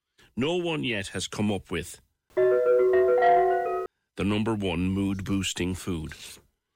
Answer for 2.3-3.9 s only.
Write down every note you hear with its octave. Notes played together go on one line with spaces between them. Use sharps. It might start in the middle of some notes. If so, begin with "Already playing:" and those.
F#4 D#5
B4
B4
F#4
F#4 E5
B4
F#5
B4 F5
F#4
C5
A4